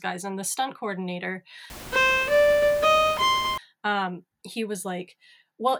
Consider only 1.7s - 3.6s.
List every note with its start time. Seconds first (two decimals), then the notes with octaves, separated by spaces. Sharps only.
1.93 C5
2.29 D5
2.82 D#5
3.18 C6